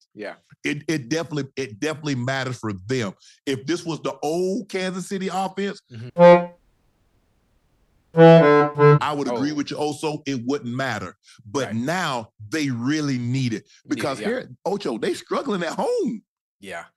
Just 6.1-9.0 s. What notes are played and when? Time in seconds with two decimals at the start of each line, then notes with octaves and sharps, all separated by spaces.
6.19 F3
8.16 E3
8.40 D3
8.77 D3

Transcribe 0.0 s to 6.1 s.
Yeah. It it definitely it definitely matters for them. If this was the old Kansas City offense, Mhm.